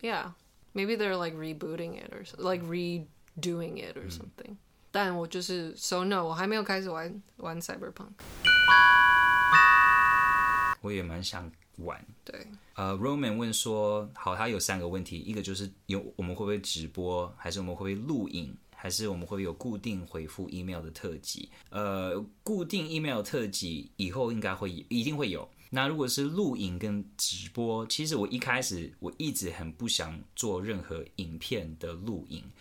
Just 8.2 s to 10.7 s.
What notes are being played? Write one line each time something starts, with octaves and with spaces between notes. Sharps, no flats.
F#6 D7 F#7
B5 C#6 F#6 G#6
C#6 D#6 F#6 A6 A#6 E7